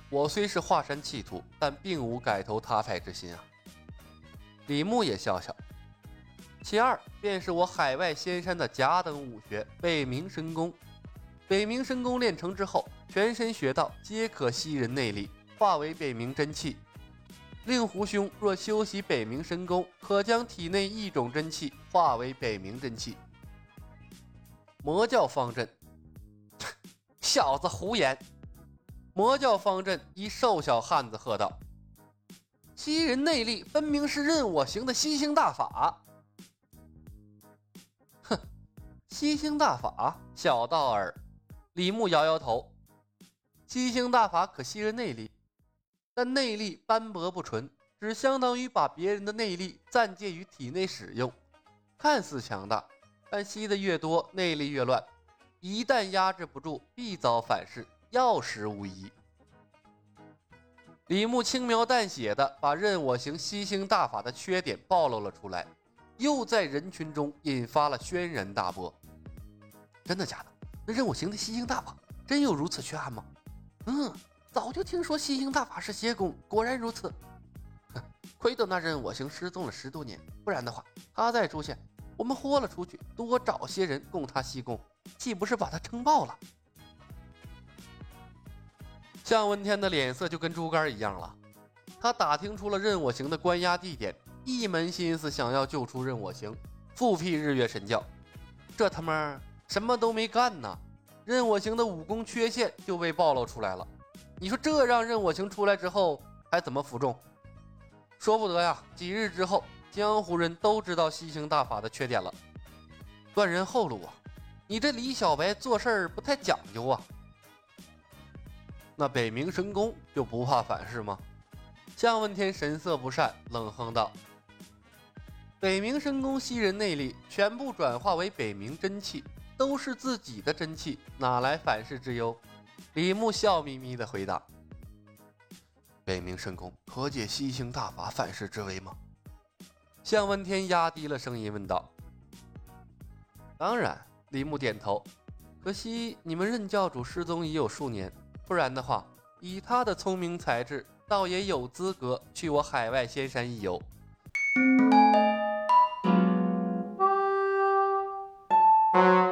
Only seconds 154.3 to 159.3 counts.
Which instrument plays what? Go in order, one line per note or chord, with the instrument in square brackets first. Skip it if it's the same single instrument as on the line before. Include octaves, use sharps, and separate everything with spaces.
[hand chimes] C#7
C4
A3
G#5
D#5
B5
[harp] F#3 G#3 B3 C#4 D4 F4
[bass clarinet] G4
[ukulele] A5
[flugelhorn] F#3 [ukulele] C5 F#5